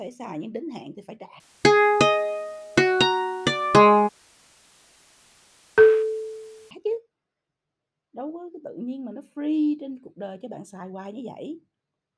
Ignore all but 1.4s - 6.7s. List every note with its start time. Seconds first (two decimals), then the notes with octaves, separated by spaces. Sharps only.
1.65 G#4
2.01 D#5
2.77 F#4
3.00 A#5
3.47 D5
3.75 G#3
5.78 A4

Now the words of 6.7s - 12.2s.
chứ. Đâu có cái tự nhiên mà nó free trên cuộc đời cho bạn xài hoài như vậy.